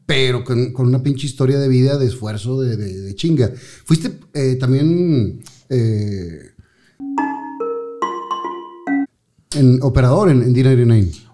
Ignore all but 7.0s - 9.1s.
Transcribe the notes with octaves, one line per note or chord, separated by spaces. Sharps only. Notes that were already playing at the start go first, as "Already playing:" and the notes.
Already playing: C#4
D#4 A#5
A#4
F4 C6
C6
F4
C#4 F5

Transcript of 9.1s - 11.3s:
en operador en, en D99.